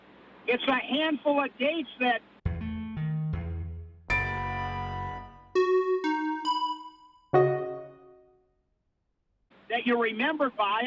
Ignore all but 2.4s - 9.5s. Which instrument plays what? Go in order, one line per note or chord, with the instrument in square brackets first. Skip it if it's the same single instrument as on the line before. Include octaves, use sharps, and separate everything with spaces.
[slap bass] E2
A3
D#3
E2
[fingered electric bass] F#1 [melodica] B3 B5 [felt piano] A6 D7
[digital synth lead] F#4
D#4
B5
[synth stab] C#3 F#4 D#5